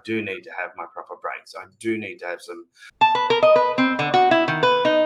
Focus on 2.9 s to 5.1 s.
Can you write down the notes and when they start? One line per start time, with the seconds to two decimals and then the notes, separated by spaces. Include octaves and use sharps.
3.01 A5
3.15 B4
3.30 A#4
3.43 D#5
3.56 B4
3.78 C4
3.99 D3
4.14 F#4
4.31 E4
4.48 D#3
4.63 B4
4.85 D#4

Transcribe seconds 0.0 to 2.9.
do need to have my proper breaks. I do need to have some